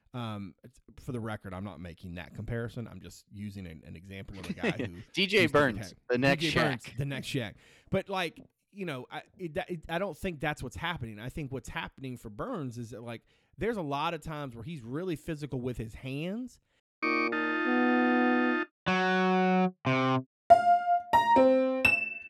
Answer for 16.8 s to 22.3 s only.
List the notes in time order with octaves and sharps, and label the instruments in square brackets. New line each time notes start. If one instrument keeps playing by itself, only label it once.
[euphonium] A#2 [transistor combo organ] D#4 C#6 D6
[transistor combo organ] D#4 F4 A5
[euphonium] B3
[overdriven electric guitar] F#3
C3
[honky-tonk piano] F5
A#5
C4
E7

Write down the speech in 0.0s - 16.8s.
Um, it's, for the record, I'm not making that comparison. I'm just using an, an example of a guy who DJ Burns, hacked. the next DJ Shaq. Burns, the next Shaq. But like, you know, I it, it, I don't think that's what's happening. I think what's happening for Burns is that like there's a lot of times where he's really physical with his hands,